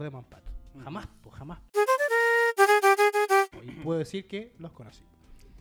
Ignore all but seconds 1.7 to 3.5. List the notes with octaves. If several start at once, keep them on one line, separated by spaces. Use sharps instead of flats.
G#4
C5
D5
A#4
G4
G#4
G4
G#4
G#4
G4